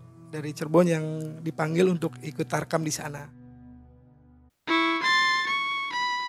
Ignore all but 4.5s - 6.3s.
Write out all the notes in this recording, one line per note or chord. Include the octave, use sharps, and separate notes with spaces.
E4 C#6
C6 A6
C#6
B5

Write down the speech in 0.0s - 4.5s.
dari Cirebon yang dipanggil untuk ikut tarkam di sana.